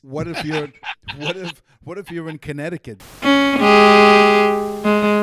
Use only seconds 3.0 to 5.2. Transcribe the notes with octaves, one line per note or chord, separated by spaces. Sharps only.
C#4
G#3 G4 G#4
G#3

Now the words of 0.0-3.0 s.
What if you're what if what if you're in Connecticut?